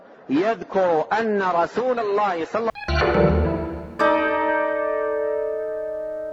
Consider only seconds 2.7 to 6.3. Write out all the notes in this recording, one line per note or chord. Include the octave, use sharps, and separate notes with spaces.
G#5
D2 F4 E5 G5 F6 F#6
F4 F#4 G#4 A4 B4 D5
D#3 F3 G3 A4
D#2
E4
D#4 A4 D5